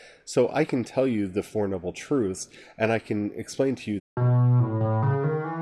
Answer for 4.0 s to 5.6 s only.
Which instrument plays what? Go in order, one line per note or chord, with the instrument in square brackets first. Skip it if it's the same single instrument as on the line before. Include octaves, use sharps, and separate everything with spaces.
[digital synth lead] B2
A2
A2
C#3
D#3
E3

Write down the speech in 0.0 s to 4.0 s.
So I can tell you the Four Noble Truths, and I can explain to you